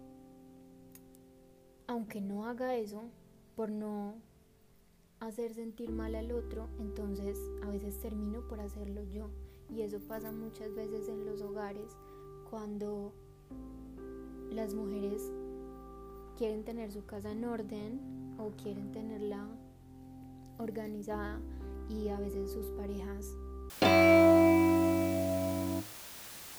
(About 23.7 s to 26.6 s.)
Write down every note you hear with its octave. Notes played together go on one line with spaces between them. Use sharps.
F#2 E4